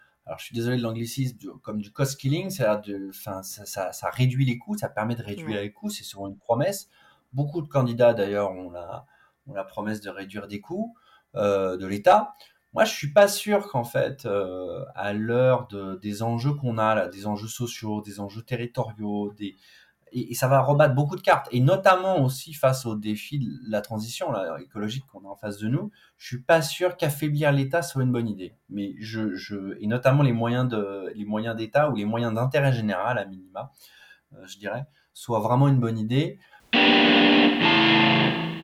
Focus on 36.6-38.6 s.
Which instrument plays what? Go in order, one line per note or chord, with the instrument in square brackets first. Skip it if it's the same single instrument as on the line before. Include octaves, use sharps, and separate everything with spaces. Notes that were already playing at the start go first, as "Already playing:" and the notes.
[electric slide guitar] A#3 B3 D4 G4
E2 A2 C#3 E4 A5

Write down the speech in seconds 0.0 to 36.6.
alors je suis désolé de l'anglicisme, comme du cost killing, c'est-à-dire de, enfin, ça, ça, ça réduit les coûts, ça permet de réduire Ouais. les coûts, c'est souvent une promesse. Beaucoup de candidats, d'ailleurs, ont la, ont la promesse de réduire des coûts euh, de l'État. Moi, je suis pas sûr qu'en fait, euh, à l'heure de, des enjeux qu'on a là, des enjeux sociaux, des enjeux territoriaux, des et, ça va rebattre beaucoup de cartes, et notamment aussi face au défi de la transition écologique qu'on a en face de nous. Je suis pas sûr qu'affaiblir l'État soit une bonne idée, mais je, je et notamment les moyens de les moyens d'État ou les moyens d'intérêt général à minima, euh, je dirais, soit vraiment une bonne idée.